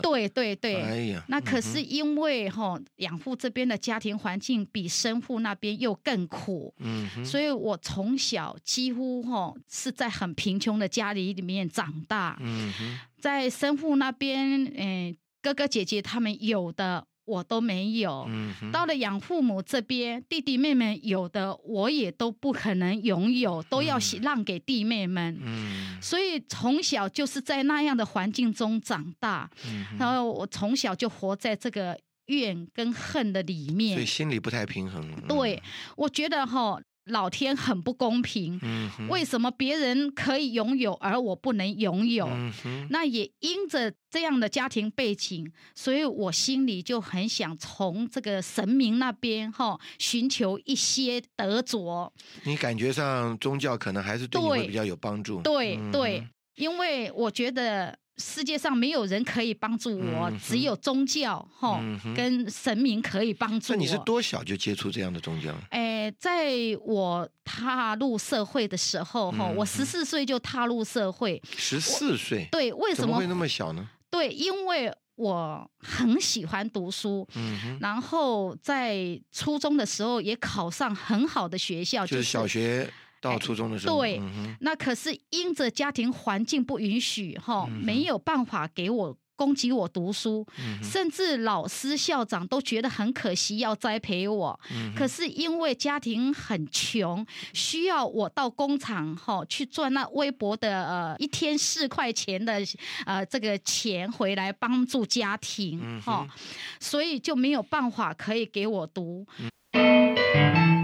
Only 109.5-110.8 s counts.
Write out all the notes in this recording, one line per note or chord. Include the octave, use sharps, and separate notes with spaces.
A3 B3 A4 D#5
B4 D5
G#2 D3 G#3
E3 A5